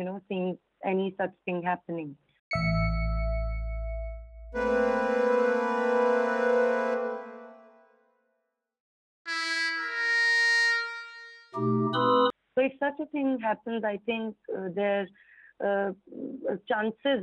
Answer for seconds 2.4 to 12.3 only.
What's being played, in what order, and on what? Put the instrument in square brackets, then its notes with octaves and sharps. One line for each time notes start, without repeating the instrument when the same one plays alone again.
[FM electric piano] A1 E5 C#7
[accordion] A3 A#3 C4 B4
[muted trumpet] E4
A#4
[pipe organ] B2 A3 D#4 G4
C4 B4 B5 C6 D#6 E6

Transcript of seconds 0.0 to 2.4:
know, seeing any such thing happening.